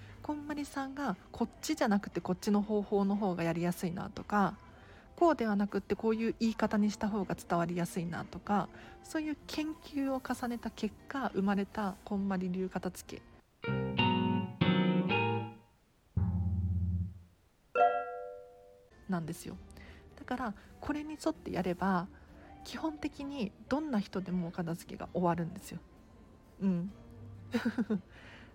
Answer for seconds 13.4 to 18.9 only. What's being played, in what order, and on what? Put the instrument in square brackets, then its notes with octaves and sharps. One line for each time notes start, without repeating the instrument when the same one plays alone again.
[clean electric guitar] C2 A#4
G#2 B2 F#3 B3 A#5
D#3 F3 F#3 B3 C4 D4
A2 G3 A#4 G#5 A#5
[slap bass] F2 G#2 F3 F#3
[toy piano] B4 D5 F5